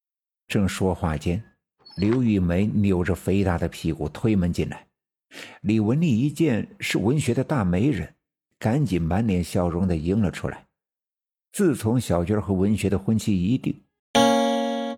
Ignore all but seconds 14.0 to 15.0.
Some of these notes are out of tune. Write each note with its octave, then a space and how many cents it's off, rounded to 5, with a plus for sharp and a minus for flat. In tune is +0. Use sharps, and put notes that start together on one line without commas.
A#3 +0 C#4 +0